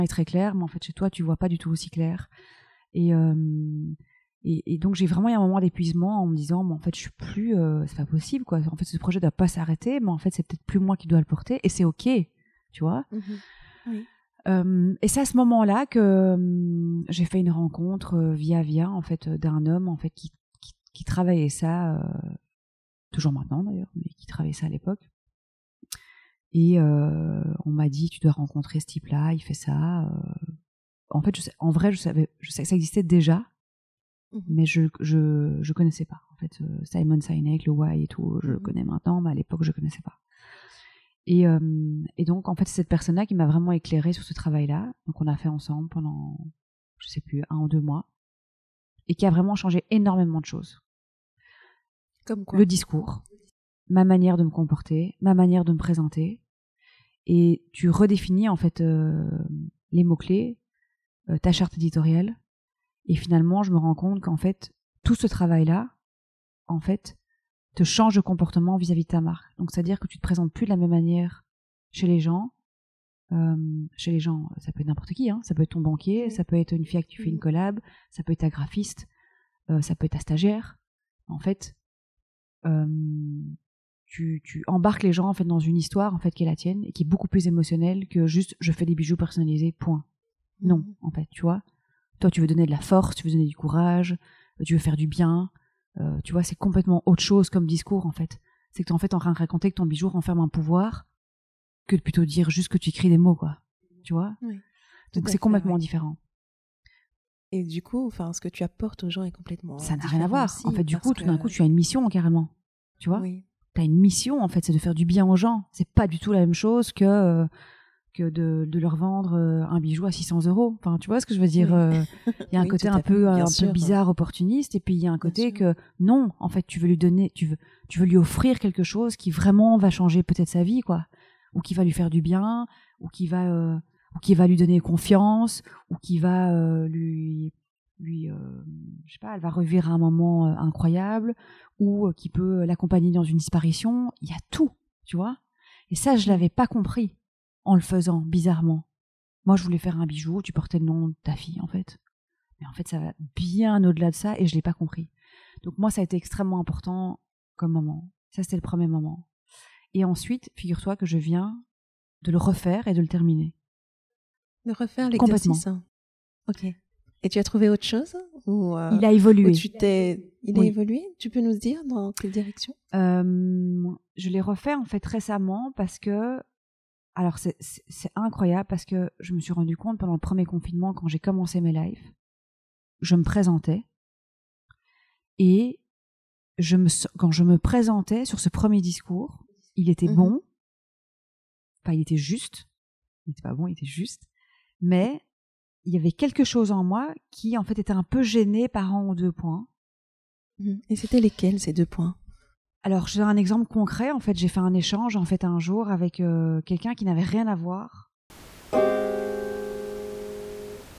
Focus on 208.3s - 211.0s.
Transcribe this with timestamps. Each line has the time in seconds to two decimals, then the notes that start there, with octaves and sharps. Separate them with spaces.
208.73 G#3 C4 F#4 G4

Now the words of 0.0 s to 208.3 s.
et très clair, mais en fait, chez toi, tu vois pas du tout aussi clair. Et, euh, et, donc, j'ai vraiment eu un moment d'épuisement en me disant, mais en fait, je suis plus, c'est pas possible, quoi. En fait, ce projet doit pas s'arrêter, mais en fait, c'est peut-être plus moi qui dois le porter, et c'est ok, tu vois. Mhm. Oui. Euh, et c'est à ce moment-là que euh, j'ai fait une rencontre euh, via via en fait d'un homme en fait qui, qui, qui travaillait ça toujours maintenant d'ailleurs mais qui travaillait ça à l'époque. Et on m'a dit tu dois rencontrer ce type-là il fait ça en fait je sais, en vrai je savais je sais que ça existait déjà mmh mais je je je connaissais pas en fait Simon Sinek le Why et tout je le mmh connais maintenant mais à l'époque je connaissais pas et, euh, et donc, en fait, c'est cette personne-là qui m'a vraiment éclairé sur ce travail-là. Donc, on a fait ensemble pendant, je sais plus, un ou deux mois. Et qui a vraiment changé énormément de choses. Comme quoi Le discours, ma manière de me comporter, ma manière de me présenter. Et tu redéfinis, en fait, euh, les mots-clés, euh, ta charte éditoriale. Et finalement, je me rends compte qu'en fait, tout ce travail-là, en fait, te change de comportement vis-à-vis de ta marque. Donc, c'est-à-dire que tu te présentes plus de la même manière chez les gens. Euh, chez les gens, ça peut être n'importe qui, hein. ça peut être ton banquier, ça peut être une fille avec qui tu fais une collab, ça peut être ta graphiste, euh, ça peut être ta stagiaire. En fait, euh, tu, tu, embarques les gens en fait dans une histoire en fait qui est la tienne et qui est beaucoup plus émotionnelle que juste je fais des bijoux personnalisés, point. Non, mhm. en fait, tu vois. Toi, tu veux donner de la force, tu veux donner du courage, tu veux faire du bien, euh, tu vois, c'est complètement autre chose comme discours en fait. C'est que tu es en fait en train de raconter que ton bijou renferme un pouvoir que de plutôt dire juste que tu écris des mots, quoi. Tu vois? Donc c'est complètement différent. Et du coup, enfin, ce que tu apportes aux gens est complètement. Ça n'a rien à voir. en fait, du coup, tout d'un coup, tu as une mission carrément. Tu vois? Oui. Tu as une mission, en fait, c'est de faire du bien aux gens. C'est pas du tout la même chose que euh, que de, de, leur vendre euh, un bijou à 600 euros. Enfin, tu vois ce que je veux dire euh, Il y a un côté un peu, un peu bizarre, opportuniste, et puis il y a un côté que non, en fait, tu veux lui donner, tu veux, tu veux lui offrir quelque chose qui vraiment va changer peut-être sa vie, quoi, ou qui va lui faire du bien, ou qui va, euh, ou qui va lui donner confiance, ou qui va lui, lui, je sais pas, elle va revivre un moment incroyable, ou qui peut l'accompagner dans une disparition. Il y a tout, tu vois. Et ça, je l'avais pas compris en le faisant, bizarrement. Moi, je voulais faire un bijou, tu portais le nom de ta fille, en fait. Mais en fait, ça va bien au-delà de ça et je l'ai pas compris. Donc moi, ça a été extrêmement important comme moment. Ça, c'était le premier moment. Et ensuite, figure-toi que je viens de le refaire et de le terminer. De refaire l'exercice. Hein. Ok. Et tu as trouvé autre chose ou euh, Il a évolué. Tu t'es... Il a évolué? Tu peux nous dire dans quelle direction? Euh, Je l'ai refait en fait récemment parce que alors c'est incroyable parce que je me suis rendu compte pendant le premier confinement, quand j'ai commencé mes lives, je me présentais et je me, quand je me présentais sur ce premier discours, il était mmh bon, enfin il était juste, il était pas bon, il était juste, mais il y avait quelque chose en moi qui en fait était un peu gêné par un ou deux points. Mmh. Et c'était lesquels ces deux points? Alors, je donne un exemple concret. En fait, j'ai fait un échange en fait un jour avec euh, quelqu'un qui n'avait rien à voir